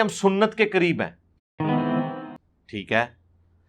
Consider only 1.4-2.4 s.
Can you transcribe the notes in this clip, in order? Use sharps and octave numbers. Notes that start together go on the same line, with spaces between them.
D#3 E3 G#3 B3 C4